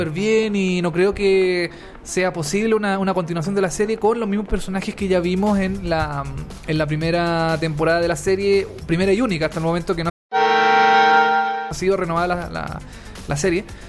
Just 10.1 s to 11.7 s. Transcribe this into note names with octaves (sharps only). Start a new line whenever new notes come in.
A3 A#4 G5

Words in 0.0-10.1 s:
súper bien y no creo que sea posible una, una continuación de la serie con los mismos personajes que ya vimos en la en la primera temporada de la serie, primera y única hasta el momento que no